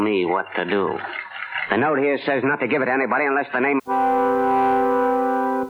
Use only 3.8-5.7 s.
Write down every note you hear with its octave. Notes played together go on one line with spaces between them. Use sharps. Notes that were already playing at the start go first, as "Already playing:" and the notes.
C4 G4 B4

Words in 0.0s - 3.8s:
me what to do. The note here says not to give it to anybody unless the name